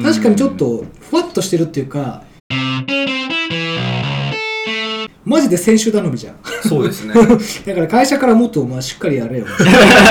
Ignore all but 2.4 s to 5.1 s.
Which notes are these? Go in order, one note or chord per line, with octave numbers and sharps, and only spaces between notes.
C3
C#4
C4
E4
E3
B1
C#2
A4
A3